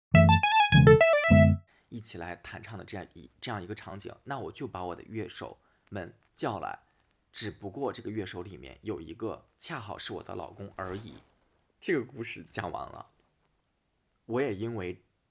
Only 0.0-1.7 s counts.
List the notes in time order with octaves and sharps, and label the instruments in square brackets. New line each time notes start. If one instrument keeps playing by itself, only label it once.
[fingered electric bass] F#2 E3 A3 [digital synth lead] E5
[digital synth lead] A5
G#5
A5
G#5
[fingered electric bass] E1 E2 C#3 G#3 [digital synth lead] G#5
[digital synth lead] A4
E5
D5
E5
[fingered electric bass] F#2 D3 G#3 B3